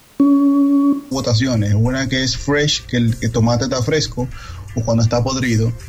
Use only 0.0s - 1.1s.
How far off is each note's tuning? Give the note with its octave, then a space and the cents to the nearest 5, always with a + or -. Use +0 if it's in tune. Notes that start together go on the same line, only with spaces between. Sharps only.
C#4 +25